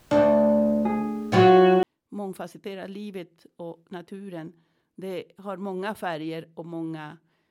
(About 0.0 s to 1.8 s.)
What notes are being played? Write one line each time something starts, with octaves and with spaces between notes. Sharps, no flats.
D2 D4
G#4
F#3 F4 F#4 C#5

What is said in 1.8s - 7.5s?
mångfacetterat. Livet och naturen det har många färger och många